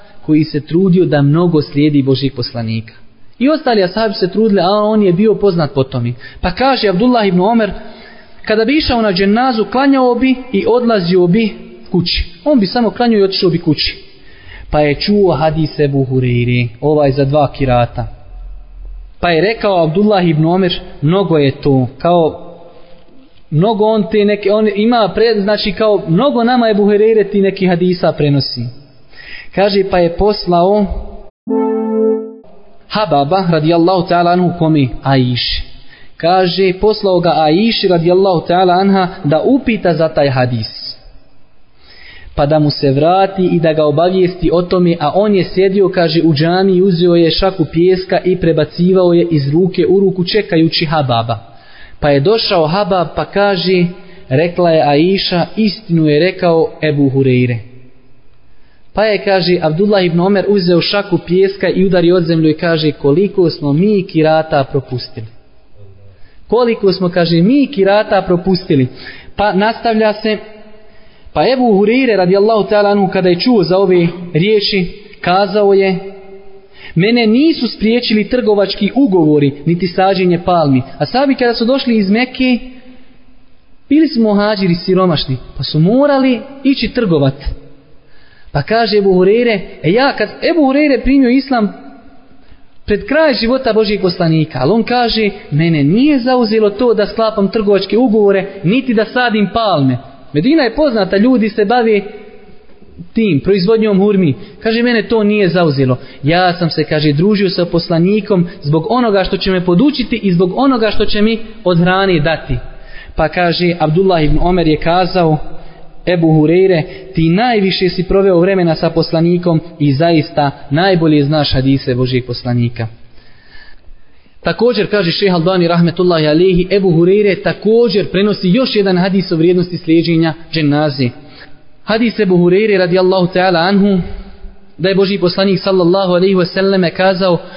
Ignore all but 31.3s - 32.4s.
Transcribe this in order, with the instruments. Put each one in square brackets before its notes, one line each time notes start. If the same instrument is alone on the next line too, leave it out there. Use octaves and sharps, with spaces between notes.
[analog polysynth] A3 C4 A4